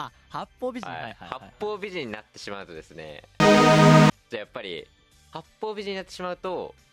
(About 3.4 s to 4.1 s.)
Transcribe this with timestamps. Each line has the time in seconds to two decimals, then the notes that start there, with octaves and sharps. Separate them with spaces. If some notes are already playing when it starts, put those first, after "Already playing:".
Already playing: D#3 G#3 B3 D#4 D#5
3.68 D#5